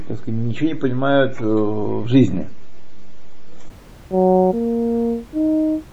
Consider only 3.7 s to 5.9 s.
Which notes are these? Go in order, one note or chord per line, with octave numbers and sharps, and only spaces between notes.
F#3
A#3
D#4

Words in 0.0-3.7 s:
так сказать, ничего не понимают э, в жизни.